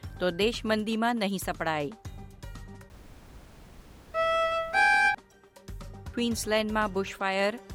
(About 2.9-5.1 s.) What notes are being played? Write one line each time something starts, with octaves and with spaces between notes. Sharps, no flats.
E5
G5 G#5